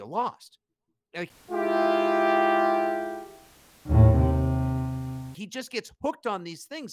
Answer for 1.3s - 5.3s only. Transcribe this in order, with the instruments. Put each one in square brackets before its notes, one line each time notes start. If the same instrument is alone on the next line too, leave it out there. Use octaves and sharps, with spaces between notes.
[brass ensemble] G#3 E4 F4 G4
[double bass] D#2 A2
C3